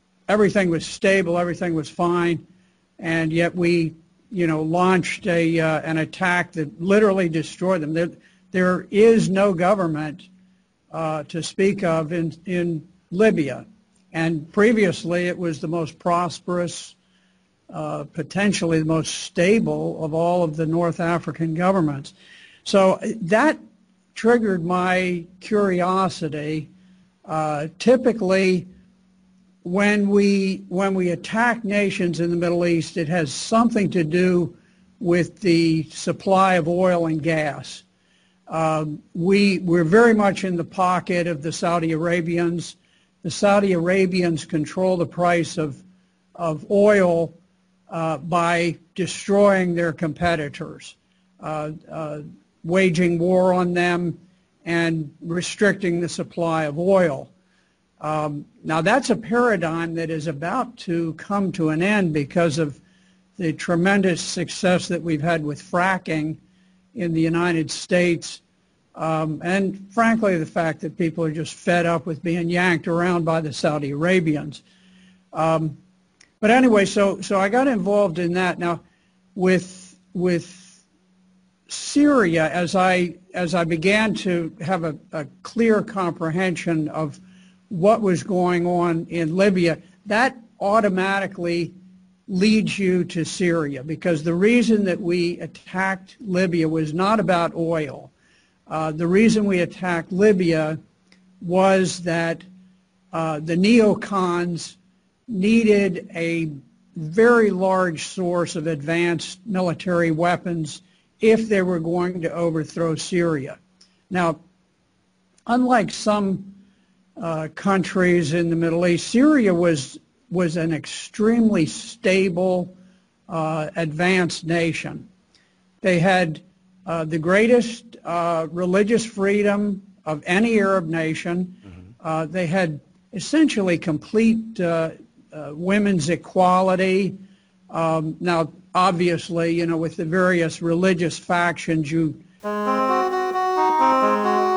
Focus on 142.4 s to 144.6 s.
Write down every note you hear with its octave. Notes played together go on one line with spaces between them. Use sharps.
G#3
C4
F#4
F#4
F#4
D#4
C4
G#3
F#4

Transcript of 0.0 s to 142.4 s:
everything was stable, everything was fine, and yet we, you know, launched a uh, an attack that literally destroyed them. There, there is no government uh, to speak of in in Libya, and previously it was the most prosperous, uh, potentially the most stable of all of the North African governments. So that triggered my curiosity. Uh, typically when we when we attack nations in the Middle East, it has something to do with the supply of oil and gas. Um, we we're very much in the pocket of the Saudi Arabians. The Saudi Arabians control the price of of oil uh, by destroying their competitors, uh, uh, waging war on them, and restricting the supply of oil. Um, now that's a paradigm that is about to come to an end because of the tremendous success that we've had with fracking in the United States um, and frankly the fact that people are just fed up with being yanked around by the Saudi Arabians. Um, but anyway, so so I got involved in that. Now, with with Syria, as I as I began to have a, a clear comprehension of what was going on in Libya, that automatically leads you to Syria because the reason that we attacked Libya was not about oil. Uh, the reason we attacked Libya was that uh, the neocons needed a very large source of advanced military weapons if they were going to overthrow Syria. Now, unlike some uh, countries in the Middle East. Syria was was an extremely stable, uh, advanced nation. They had uh, the greatest uh, religious freedom of any Arab nation. Mm-hmm. they had essentially complete uh, women's equality. Um, now, obviously, you know, with the various religious factions, you,